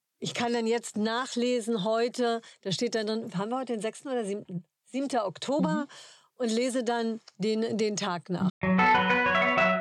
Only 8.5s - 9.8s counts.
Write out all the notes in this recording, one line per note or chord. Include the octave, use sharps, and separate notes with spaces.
F#3
B3 A4
F#3 B4
B3 B4
F#3 C#5
E5
B3 C#5
F#3 E5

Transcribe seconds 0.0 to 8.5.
ich kann dann jetzt nachlesen heute, da steht dann drin, haben wir heute den 6. oder 7. 7. Oktober mhm. und lese dann den, den Tag nach.